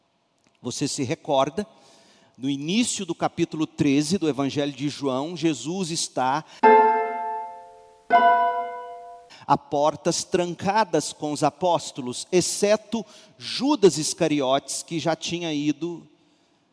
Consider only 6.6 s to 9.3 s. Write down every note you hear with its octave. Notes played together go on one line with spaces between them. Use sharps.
A4 C5 F5 A5
B4 F5 B5